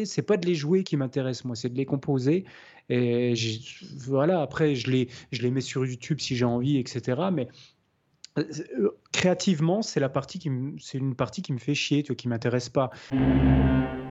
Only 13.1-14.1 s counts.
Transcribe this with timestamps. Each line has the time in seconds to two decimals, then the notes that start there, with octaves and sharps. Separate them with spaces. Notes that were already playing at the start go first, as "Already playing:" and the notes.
Already playing: C3 C#4
13.19 C#2
13.40 C3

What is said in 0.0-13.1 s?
C'est pas de les jouer qui m'intéresse moi c'est de les composer. Et voilà après je les je les mets sur YouTube si j'ai envie etc mais créativement, c'est la partie qui c'est une partie qui me fait chier, tu vois, qui m'intéresse pas.